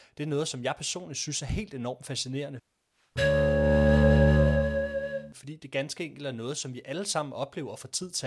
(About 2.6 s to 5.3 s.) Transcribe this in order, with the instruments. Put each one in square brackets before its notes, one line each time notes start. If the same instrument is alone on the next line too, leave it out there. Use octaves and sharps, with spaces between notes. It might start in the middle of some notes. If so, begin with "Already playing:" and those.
[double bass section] D2 [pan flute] C#5